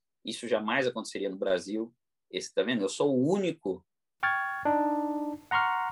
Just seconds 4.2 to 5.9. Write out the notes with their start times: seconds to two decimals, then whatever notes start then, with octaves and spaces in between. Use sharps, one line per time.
4.23 G5 C#6 F6 G#6 A6
4.65 D4 D#4
5.51 F#5 A#5 C6 C#6 F6